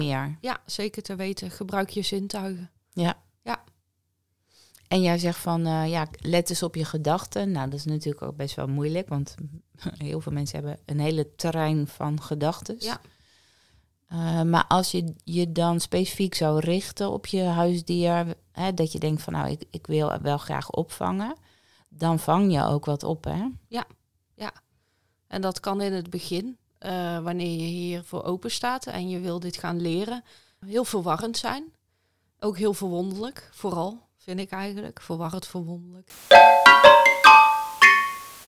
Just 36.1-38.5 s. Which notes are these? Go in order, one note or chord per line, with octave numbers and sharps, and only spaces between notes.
C#5 D5 F5 F#5 A5 G6
B5 C#6 F6 G6 B6
C#5 D5 A#5 C6
C7
A5 C6 D6 D#6 G6
C#6 A6 A#6 C7 C#7 D#7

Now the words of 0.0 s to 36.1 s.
meer. Ja, zeker te weten. Gebruik je zintuigen. Ja. Ja. En jij zegt van, eh, ja, let eens op je gedachten. Nou, dat is natuurlijk ook best wel moeilijk, want heel veel mensen hebben een hele terrein van gedachten. Ja. Eh, maar als je je dan specifiek zou richten op je huisdier, hè, dat je denkt van, nou, ik, ik wil wel graag opvangen, dan vang je ook wat op, hè? En dat kan in het begin, eh, wanneer je hiervoor open staat en je wil dit gaan leren, heel verwarrend zijn. Ook heel verwonderlijk, vooral, vind ik eigenlijk. Verwarrend, verwonderlijk.